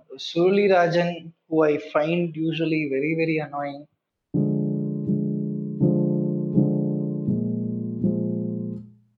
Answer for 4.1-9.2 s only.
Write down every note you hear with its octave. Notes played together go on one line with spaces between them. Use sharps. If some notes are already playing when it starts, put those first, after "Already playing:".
D3 F3 G#3
D3 F3 G#3
D3 F3 G#3
D3 F3 G#3
A#2 F3 G#3
A#2 F3 G#3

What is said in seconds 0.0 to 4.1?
Suruli Rajan who I find usually very very annoying